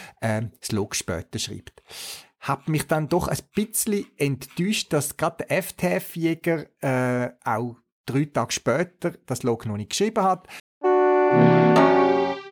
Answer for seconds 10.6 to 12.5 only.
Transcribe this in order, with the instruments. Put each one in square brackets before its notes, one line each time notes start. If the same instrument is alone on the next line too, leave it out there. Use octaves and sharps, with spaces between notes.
[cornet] D4 [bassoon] F#4
[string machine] C3 E3 A#3 [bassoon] F#4
[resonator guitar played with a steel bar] F#2 C#4 [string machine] G4